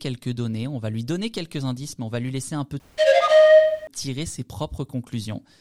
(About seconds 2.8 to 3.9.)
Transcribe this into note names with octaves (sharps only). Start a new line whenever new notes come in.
D#5
C#5
F5
D#6
D#5